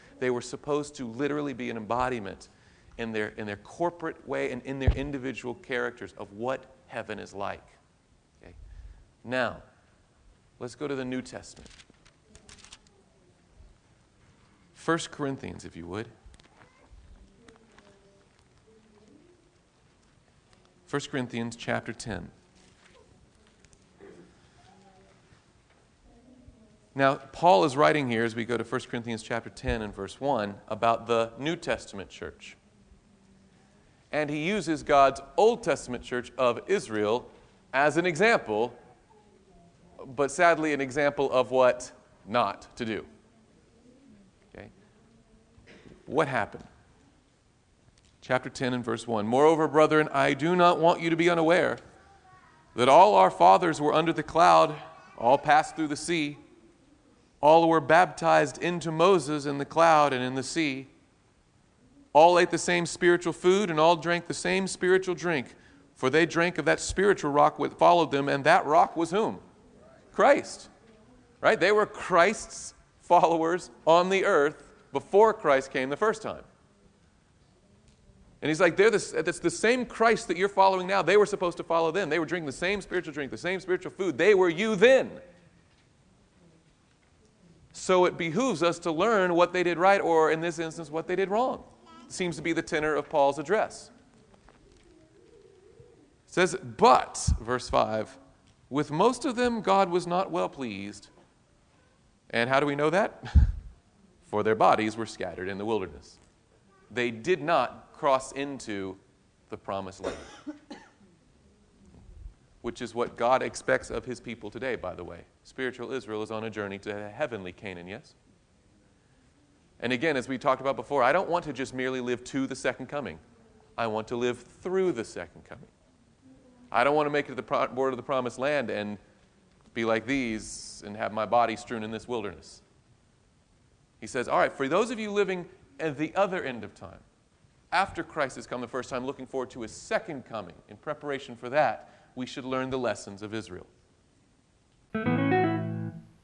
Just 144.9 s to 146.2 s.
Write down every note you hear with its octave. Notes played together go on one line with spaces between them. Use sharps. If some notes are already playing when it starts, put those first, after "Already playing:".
A3
A2 E3 B3
C#4
F#4
E4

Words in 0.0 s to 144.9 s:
They were supposed to literally be an embodiment in their, in their corporate way and in their individual characters of what heaven is like. Now, let's go to the New Testament. 1 Corinthians, if you would. 1 Corinthians chapter 10. Now, Paul is writing here as we go to 1 Corinthians chapter 10 and verse 1 about the New Testament church. And he uses God's Old Testament church of Israel as an example, but sadly, an example of what not to do. Okay? What happened? Chapter 10 and verse 1. Moreover, brethren, I do not want you to be unaware that all our fathers were under the cloud, all passed through the sea all were baptized into Moses in the cloud and in the sea. All ate the same spiritual food and all drank the same spiritual drink, for they drank of that spiritual rock that followed them, and that rock was whom? Christ. Right? They were Christ's followers on the earth before Christ came the first time. And he's like, they're the, it's the same Christ that you're following now. They were supposed to follow them. They were drinking the same spiritual drink, the same spiritual food. They were you then. So it behooves us to learn what they did right, or in this instance, what they did wrong. Seems to be the tenor of Paul's address. It says, But, verse 5, with most of them God was not well pleased. And how do we know that? For their bodies were scattered in the wilderness. They did not cross into the promised land which is what God expects of his people today, by the way. Spiritual Israel is on a journey to heavenly Canaan, yes? And again, as we talked about before, I don't want to just merely live to the second coming. I want to live through the second coming. I don't want to make it to the border of the promised land and be like these and have my body strewn in this wilderness. He says, All right, for those of you living at the other end of time, after Christ has come the first time, looking forward to his second coming, in preparation for that, we should learn the lessons of Israel.